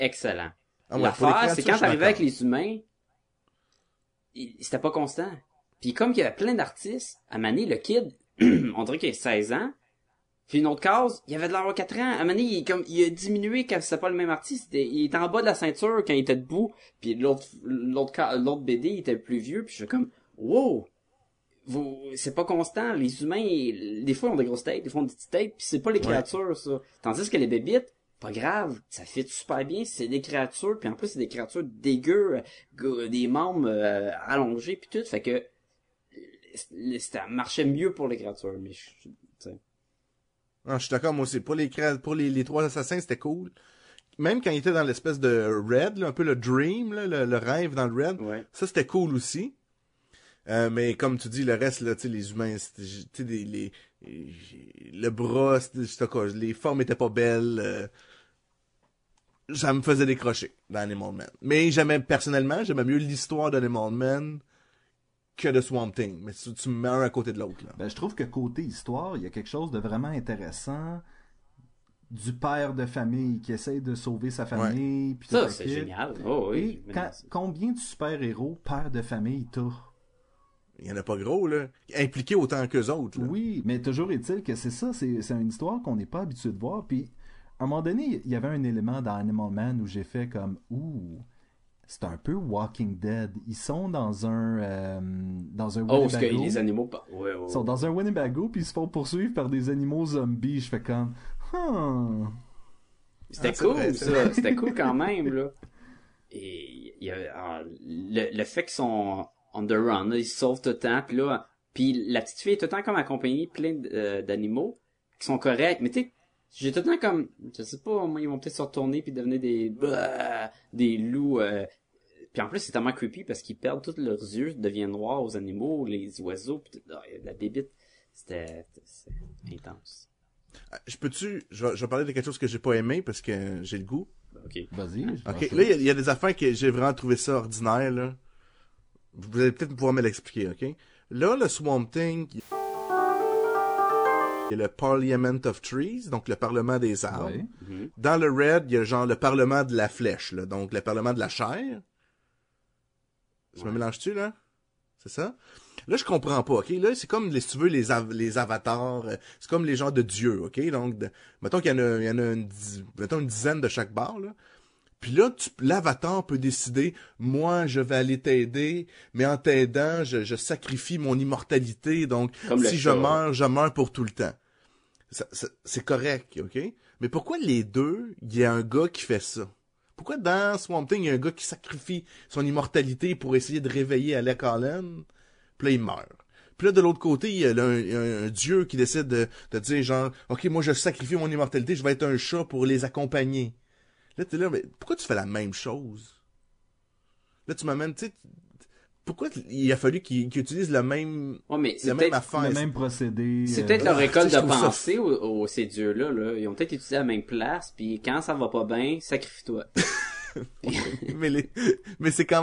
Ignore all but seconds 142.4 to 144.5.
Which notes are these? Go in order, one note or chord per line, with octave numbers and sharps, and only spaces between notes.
A3 G4
A3
F#4
D#4 G4
G4
D#4 A4
A4
A3 A#4
G4
A3
G4
D#4 A4
C5
D#4
D5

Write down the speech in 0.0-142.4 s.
excellent. Ah ouais, L'affaire, c'est quand t'arrivais avec les humains, c'était pas constant. Puis comme il y avait plein d'artistes, à Mané, le kid, on dirait qu'il a 16 ans. Puis une autre case, il avait de l'avoir 4 ans. À Mané, il, est comme, il a diminué quand c'était pas le même artiste. Il était, en bas de la ceinture quand il était debout. Puis l'autre, l'autre BD, il était plus vieux. Puis je suis comme, wow! Vous, c'est pas constant. Les humains, des fois, ils ont des grosses têtes, des fois, ils ont des petites têtes. Puis c'est pas les Ouais. créatures, ça. Tandis que les bébites, pas grave, ça fit super bien, c'est des créatures, puis en plus c'est des créatures dégueu, des membres euh, allongés puis tout, fait que ça marchait mieux pour les créatures, mais je. Ah, je suis d'accord, moi aussi. Pour les, pour les, les trois assassins, c'était cool. Même quand il était dans l'espèce de Red, là, un peu le dream, là, le, le rêve dans le Red, Ouais. ça c'était cool aussi. Euh, mais comme tu dis, le reste, là, tu sais, les humains, c'était, tu sais, des- les, le bras, quoi, les formes étaient pas belles. euh, ça me faisait décrocher dans Animal Man. Mais j'aimais, personnellement, j'aimais mieux l'histoire d'Animal Man que de Swamp Thing. Mais tu, tu me mets un à côté de l'autre, là. Ben, je trouve que côté histoire, il y a quelque chose de vraiment intéressant du père de famille qui essaye de sauver sa famille. puis tout Ça, c'est génial. Oh, oui. Et quand- combien de super-héros père de famille t'as? Il y en a pas gros, là. Impliqués autant qu'eux autres, là. Oui, mais toujours est-il que c'est ça, c'est c'est une histoire qu'on n'est pas habitué de voir. Puis, à un moment donné, il y avait un élément dans Animal Man où j'ai fait comme Ouh, c'est un peu Walking Dead. Ils sont dans un euh, dans un Oh, ce que Winnebago. les animaux... par- Ouais, ouais, Ils sont dans un Winnebago puis ils se font poursuivre par des animaux zombies. Je fais comme Hmm. C'était Ah, cool, ça. C'était cool quand même, là. Et il y a, le, le fait qu'ils sont on the run, là, ils se sauvent tout le temps, puis là, puis la petite fille est tout le temps comme accompagnée plein euh, d'animaux qui sont corrects. Mais tu sais, j'ai tout le temps comme, je sais pas, moi, ils vont peut-être se retourner puis devenir des bah, des loups. euh, puis en plus, c'est tellement creepy parce qu'ils perdent tous leurs yeux, deviennent noirs aux animaux, les oiseaux, puis tout- ah, la bébite. C'était intense. Ah, Je peux-tu, je vais, je vais parler de quelque chose que j'ai pas aimé parce que j'ai le goût. Ok. Vas-y. Ok, là, il y y, a des affaires que j'ai vraiment trouvé ça ordinaire, là. Vous allez peut-être pouvoir me l'expliquer, ok? Là, le Swamp Thing, il